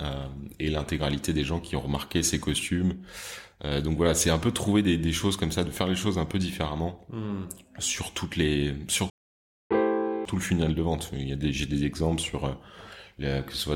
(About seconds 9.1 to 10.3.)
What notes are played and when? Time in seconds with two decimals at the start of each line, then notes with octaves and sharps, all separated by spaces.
9.71 A3 E4 G4 C5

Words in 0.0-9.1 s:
euh, et l'intégralité des gens qui ont remarqué ces costumes. Euh, donc voilà, c'est un peu trouver des, des choses comme ça, de faire les choses un peu différemment Mm. sur toutes les sur